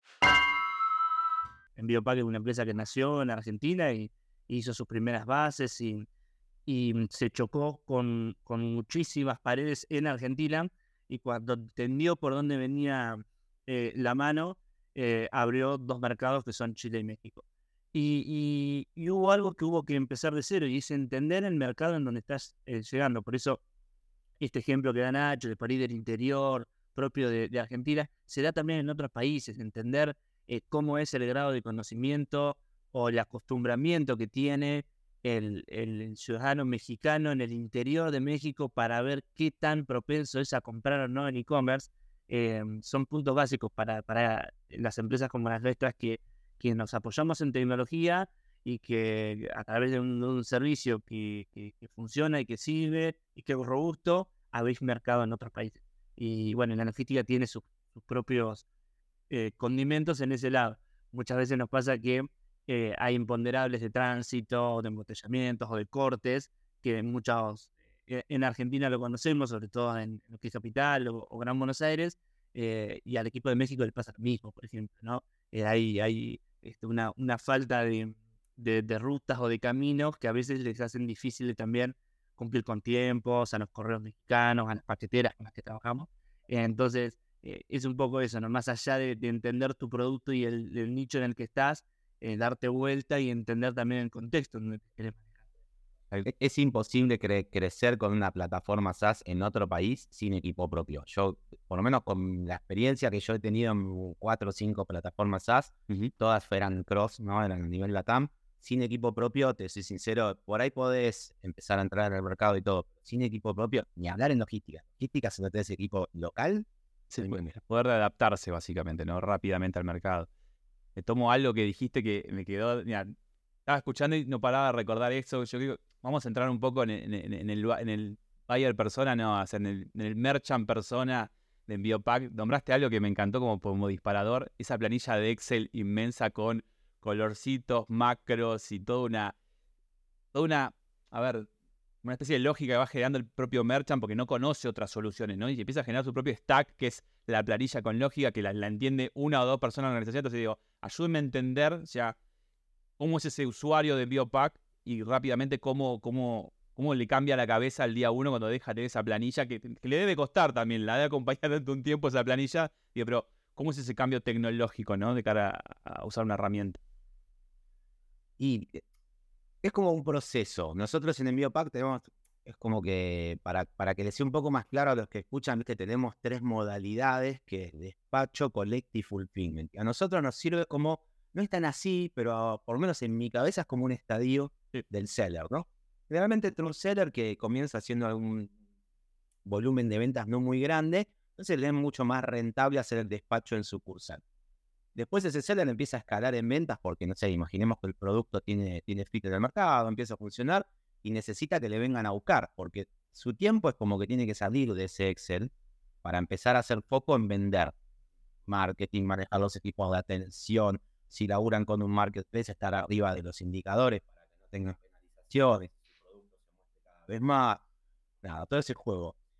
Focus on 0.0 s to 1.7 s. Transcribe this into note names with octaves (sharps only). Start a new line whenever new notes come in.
B5 C#6 E6 G6 C7 F7